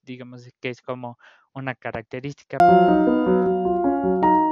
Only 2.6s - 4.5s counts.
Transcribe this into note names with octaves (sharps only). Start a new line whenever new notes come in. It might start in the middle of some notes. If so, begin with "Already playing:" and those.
Already playing: F3 F5
F#3
D#4
B3
F#3
F#3
F4
C#4
F#3
D#4 A#5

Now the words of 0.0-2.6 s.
digamos que es como una característica,